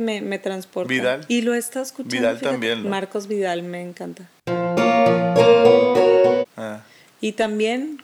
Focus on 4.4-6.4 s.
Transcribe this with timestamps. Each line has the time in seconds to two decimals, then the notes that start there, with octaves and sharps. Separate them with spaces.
4.47 F3
4.77 A#3 F4 A#4 C#5
5.06 F3
5.36 A#3 F4 A#4 C#5
5.65 B3
5.95 F#4 A#4 C#5
6.24 B3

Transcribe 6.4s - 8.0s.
Ah, Y también